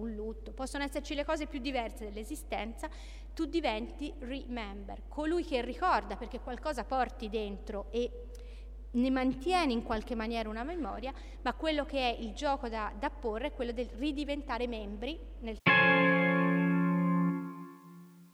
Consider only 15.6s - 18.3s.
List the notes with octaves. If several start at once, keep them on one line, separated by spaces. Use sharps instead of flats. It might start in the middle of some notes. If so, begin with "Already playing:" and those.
F3 C#4 A4 C5 G#5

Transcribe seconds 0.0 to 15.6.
un lutto, possono esserci le cose più diverse dell'esistenza, tu diventi remember, colui che ricorda perché qualcosa porti dentro e ne mantieni in qualche maniera una memoria, ma quello che è il gioco da, da porre è quello del ridiventare membri nel